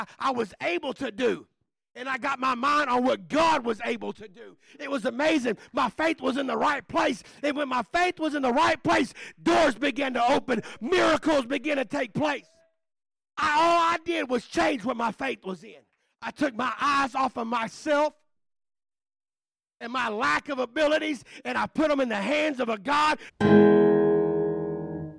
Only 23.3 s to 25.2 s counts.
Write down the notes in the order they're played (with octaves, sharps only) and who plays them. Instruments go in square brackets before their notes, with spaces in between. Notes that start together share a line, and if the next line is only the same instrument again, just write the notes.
[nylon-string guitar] E2 D#3 G#3 G5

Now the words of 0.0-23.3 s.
I, I was able to do, and I got my mind on what God was able to do. It was amazing. My faith was in the right place. And when my faith was in the right place, doors began to open, miracles began to take place. I, all I did was change what my faith was in. I took my eyes off of myself and my lack of abilities, and I put them in the hands of a God